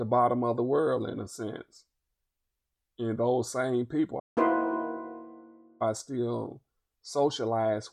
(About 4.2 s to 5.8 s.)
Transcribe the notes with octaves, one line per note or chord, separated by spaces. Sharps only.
A#3 D#4 E4 F#4 B4 C5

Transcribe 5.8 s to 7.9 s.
I still socialize